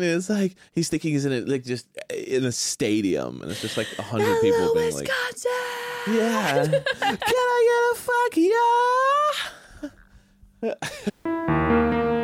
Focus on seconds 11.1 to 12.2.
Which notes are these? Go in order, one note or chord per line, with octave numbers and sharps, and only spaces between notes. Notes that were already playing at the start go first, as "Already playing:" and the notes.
E4
D#2
A#3
A#3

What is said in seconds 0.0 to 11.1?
It's like he's thinking he's in a, like just uh, in a stadium, and it's just like a hundred people being like, Wisconsin. "Yeah, can I get a fuck yeah?"